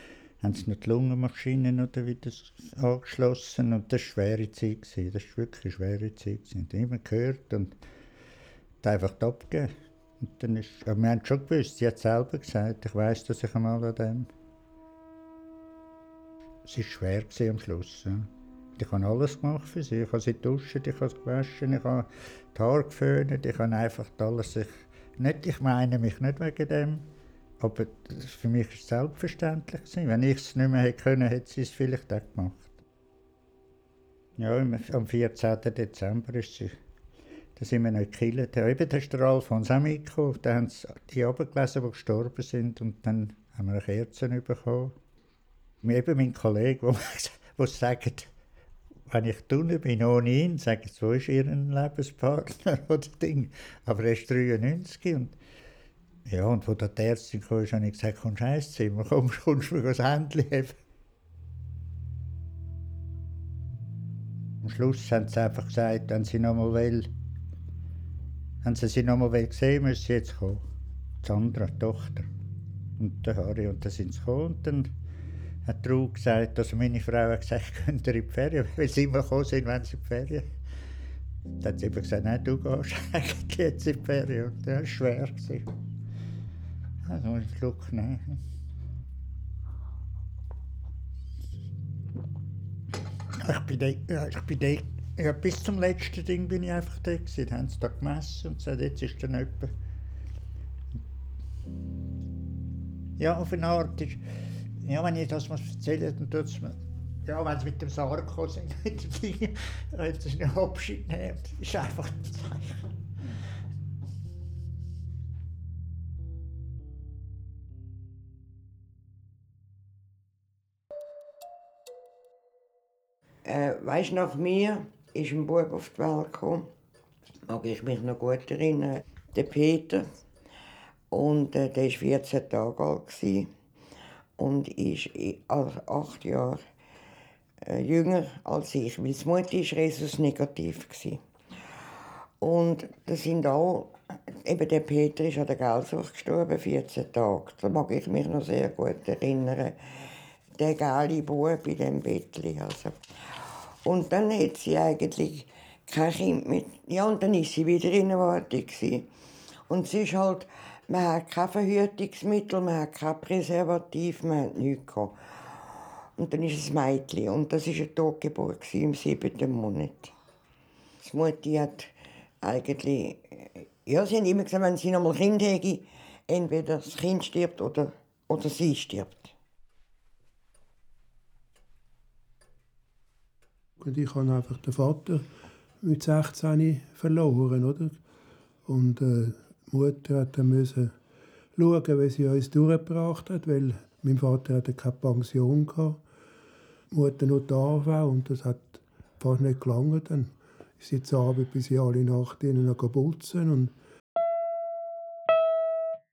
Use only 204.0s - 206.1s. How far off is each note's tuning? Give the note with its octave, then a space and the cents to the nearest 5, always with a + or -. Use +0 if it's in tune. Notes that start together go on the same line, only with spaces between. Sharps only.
E5 +35
E5 -20